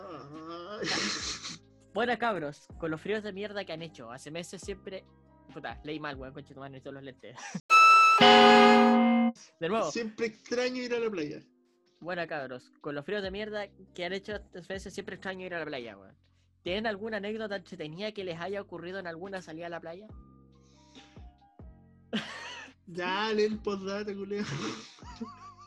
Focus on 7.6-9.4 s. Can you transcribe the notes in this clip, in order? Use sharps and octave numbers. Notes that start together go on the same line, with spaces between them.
E6
A#3 G#4 C5 F#5